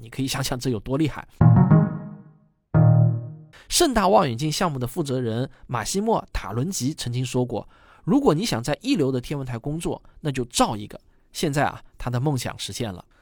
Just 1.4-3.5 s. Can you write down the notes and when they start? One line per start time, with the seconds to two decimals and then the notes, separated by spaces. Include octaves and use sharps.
1.41 A#2 D#3
1.56 C#3 F#3
1.70 D#3 G#3
2.74 A#2 D#3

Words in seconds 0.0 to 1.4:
你可以想想这有多厉害。